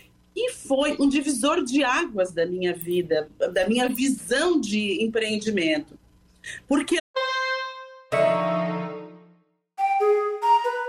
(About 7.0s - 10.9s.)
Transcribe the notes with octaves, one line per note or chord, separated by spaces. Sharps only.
C5
D3 D#3 F3 D#4 D#5 E5 C#6
G5
G#4
A#5
B4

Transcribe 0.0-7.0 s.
E foi um divisor de águas da minha vida, da minha visão de empreendimento. Porque